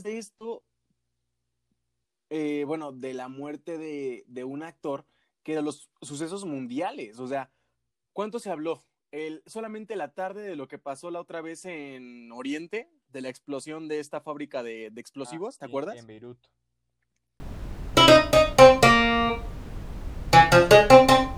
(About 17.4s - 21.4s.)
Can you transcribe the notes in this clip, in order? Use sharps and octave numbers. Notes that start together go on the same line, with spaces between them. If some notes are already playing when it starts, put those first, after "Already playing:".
E4
D#4
D#4
C4
A#3
E3
F3
G#3
C4
C4